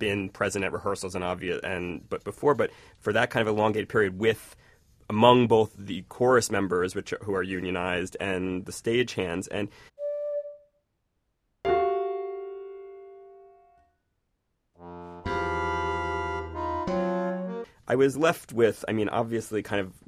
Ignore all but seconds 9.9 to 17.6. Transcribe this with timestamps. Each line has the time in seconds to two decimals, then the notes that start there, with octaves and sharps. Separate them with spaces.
9.99 D5
11.65 F#4 G4 A4 F5
14.76 F2
15.26 E2 F3 G4 F5 B5
16.54 D#4 F4 B5
16.87 F3 F#3 C4 F4 C#5
17.46 A#3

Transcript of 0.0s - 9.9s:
been present at rehearsals and obvious, and but before, but for that kind of elongated period with among both the chorus members, which who are unionized, and the stagehands, and